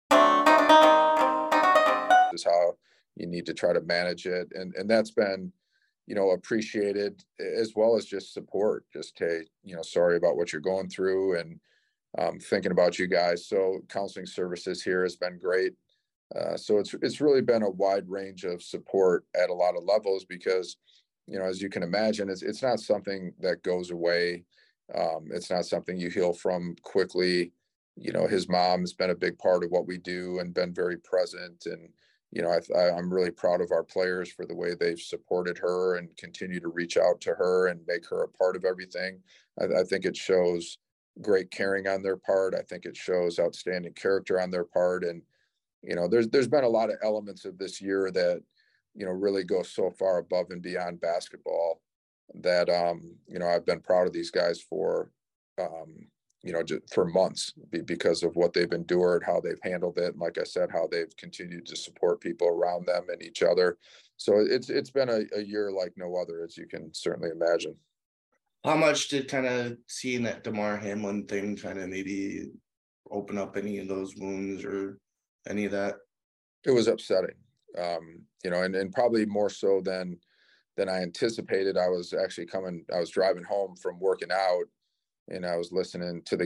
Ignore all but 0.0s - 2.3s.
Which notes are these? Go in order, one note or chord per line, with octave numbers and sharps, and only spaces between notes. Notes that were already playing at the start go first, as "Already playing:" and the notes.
F#3 A3 C4 D4
F#3 A3 C4 D#4
D4
D#4
D#3 G3 C4
D#3 G3 C4
D3 G3 C4 D#4
F#4
D#5
D3 G3 C4
F#5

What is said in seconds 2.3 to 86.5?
is how you need to try to manage it. And, and that's been, you know, appreciated as well as just support. Just, hey, you know, sorry about what you're going through and um, thinking about you guys. So counseling services here has been great. Uh, so it's it's really been a wide range of support at a lot of levels because, you know, as you can imagine, it's it's not something that goes away um, it's not something you heal from quickly. You know, his mom has been a big part of what we do and been very present. And, you know, I, I'm really proud of our players for the way they've supported her and continue to reach out to her and make her a part of everything. I, I think it shows great caring on their part. I think it shows outstanding character on their part. And, you know, there's there's been a lot of elements of this year that, you know, really go so far above and beyond basketball that um, you know I've been proud of these guys for um, you know just for months because of what they've endured, how they've handled it, and like I said, how they've continued to support people around them and each other. So it's it's been a, a year like no other, as you can certainly imagine. How much did kind of seeing that Damar Hamlin thing kind of maybe open up any of those wounds or any of that? It was upsetting, um, you know, and, and probably more so than than I anticipated. I was actually coming, I was driving home from working out and I was listening to the